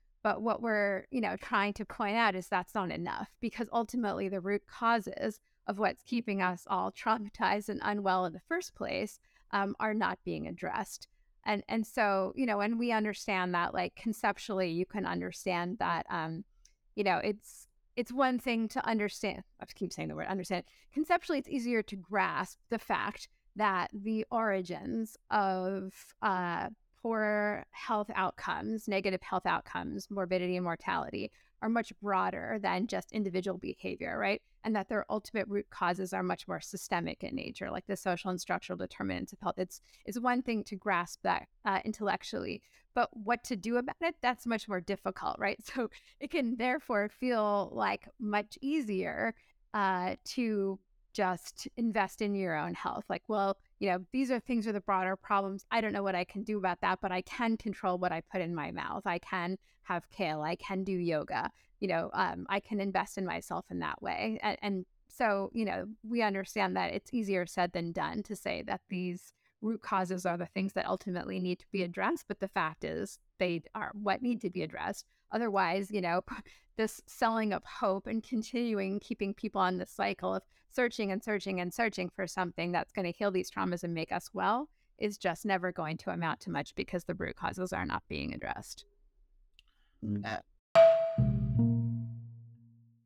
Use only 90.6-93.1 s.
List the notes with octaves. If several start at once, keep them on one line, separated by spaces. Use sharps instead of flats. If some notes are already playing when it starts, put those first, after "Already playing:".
E5
A#1 C3 G#3
A#2 A#3